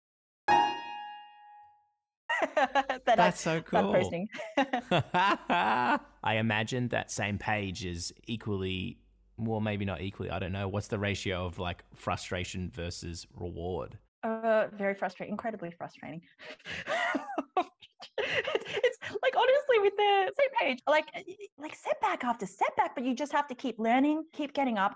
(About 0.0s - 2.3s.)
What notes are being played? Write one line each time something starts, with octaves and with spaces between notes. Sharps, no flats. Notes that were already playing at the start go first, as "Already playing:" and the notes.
G#5 A#5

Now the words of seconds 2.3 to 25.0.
that That's I so cool. posting. I imagine that same page is equally, well, maybe not equally. I don't know. What's the ratio of like frustration versus reward? Uh, very frustrating, incredibly frustrating. it's, like honestly with the same page, like like setback after setback, but you just have to keep learning, keep getting up.